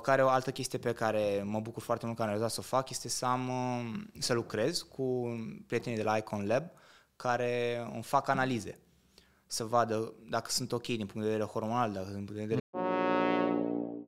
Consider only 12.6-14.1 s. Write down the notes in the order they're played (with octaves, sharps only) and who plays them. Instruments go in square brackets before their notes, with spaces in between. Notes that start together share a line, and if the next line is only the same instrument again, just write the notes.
[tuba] A#1 [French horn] F#3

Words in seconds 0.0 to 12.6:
care o altă chestie pe care mă bucur foarte mult că am realizat să o fac este să am, să lucrez cu prietenii de la Icon Lab care îmi fac analize să vadă dacă sunt ok din punct de vedere hormonal, dacă din punct de vedere